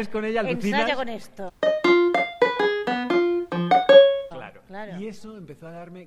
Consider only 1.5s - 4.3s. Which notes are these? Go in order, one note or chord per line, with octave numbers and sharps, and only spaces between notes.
D#5
F4
F5
B4
G#4
B3
F4
F3
F#5
C#5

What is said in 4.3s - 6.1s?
Claro. claro. Y eso empezó a darme...